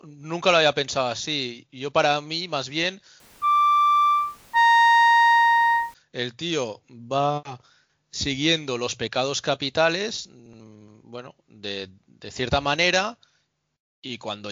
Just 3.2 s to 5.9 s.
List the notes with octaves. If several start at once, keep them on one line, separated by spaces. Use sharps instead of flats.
D6
A#5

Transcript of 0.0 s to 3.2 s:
nunca lo había pensado así. Yo para mí, más bien,